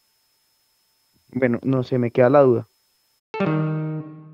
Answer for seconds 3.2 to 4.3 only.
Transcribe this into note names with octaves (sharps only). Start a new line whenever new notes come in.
A4
G3
D#3